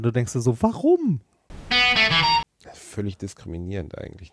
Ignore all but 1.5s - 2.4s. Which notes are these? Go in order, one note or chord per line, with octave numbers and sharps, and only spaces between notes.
B3
A3
E3
A#5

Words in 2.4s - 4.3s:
Völlig diskriminierend eigentlich.